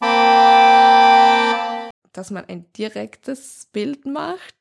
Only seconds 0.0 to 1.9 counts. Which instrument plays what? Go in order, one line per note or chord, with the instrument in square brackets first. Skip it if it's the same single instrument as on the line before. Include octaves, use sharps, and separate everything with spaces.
[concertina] A#3 C4 G5 A5 B5 D6